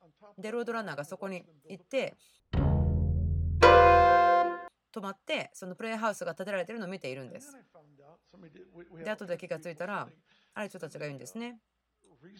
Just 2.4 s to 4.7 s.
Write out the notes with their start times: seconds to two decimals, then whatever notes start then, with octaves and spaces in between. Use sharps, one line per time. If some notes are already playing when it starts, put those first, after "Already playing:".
2.53 E1 C#2
3.62 G3 F4 B4 C5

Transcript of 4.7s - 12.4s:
止まってそのプレイハウスが建てられてるのを見ているんです。で後で気がついたらある人たちが言うんですね、